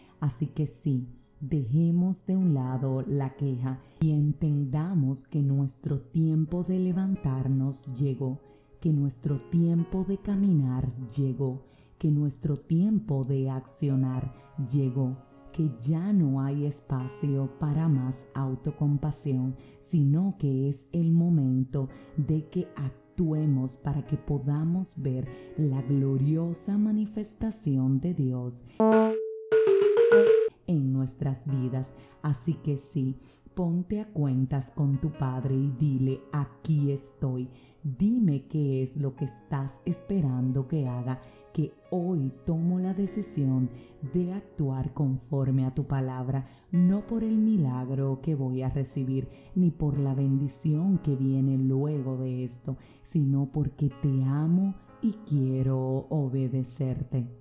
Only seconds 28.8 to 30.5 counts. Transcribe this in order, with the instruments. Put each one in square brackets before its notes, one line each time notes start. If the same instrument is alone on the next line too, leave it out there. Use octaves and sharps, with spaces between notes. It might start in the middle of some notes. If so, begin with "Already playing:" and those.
Already playing: [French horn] A3
[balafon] A4
A4
G4
G#4
A#4
[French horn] G#3 [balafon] A#4
[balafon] A4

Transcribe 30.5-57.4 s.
en nuestras vidas. Así que sí, ponte a cuentas con tu Padre y dile, aquí estoy. Dime qué es lo que estás esperando que haga, que hoy tomo la decisión de actuar conforme a tu palabra, no por el milagro que voy a recibir, ni por la bendición que viene luego de esto, sino porque te amo y quiero obedecerte.